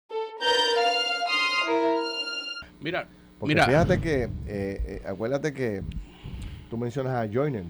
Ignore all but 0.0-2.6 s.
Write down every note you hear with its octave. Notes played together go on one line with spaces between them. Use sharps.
A4
A#4 B4 A#5 G6 A6
F5 F6
C6 D#6 F6 C7
E4 A#4
F6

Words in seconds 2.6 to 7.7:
Mira, Porque mira, fíjate que, eh, eh, acuérdate que tú mencionas a Joyner.